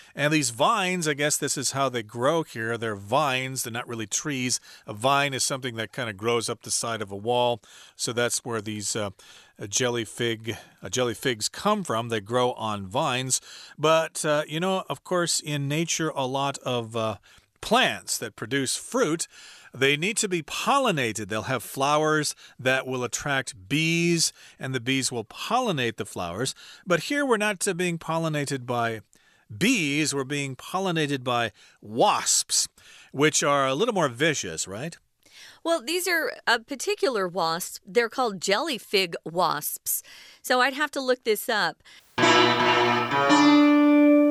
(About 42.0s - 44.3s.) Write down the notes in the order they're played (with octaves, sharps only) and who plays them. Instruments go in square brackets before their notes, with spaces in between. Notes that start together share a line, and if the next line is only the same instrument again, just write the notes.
[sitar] A#2 E4
A#2
C#3
D4